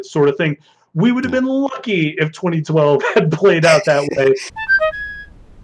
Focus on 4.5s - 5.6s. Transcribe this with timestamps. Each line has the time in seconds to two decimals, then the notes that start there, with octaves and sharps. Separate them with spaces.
4.56 A5
4.68 G6
4.80 D#5
4.92 G#6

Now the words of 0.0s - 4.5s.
sort of thing we would have been lucky if 2012 had played out that way